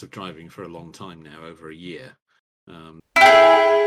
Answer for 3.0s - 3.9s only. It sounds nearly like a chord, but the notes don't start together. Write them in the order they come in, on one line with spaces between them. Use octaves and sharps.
E4 G4 G#4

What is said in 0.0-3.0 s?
of driving for a long time now, over a year. Um,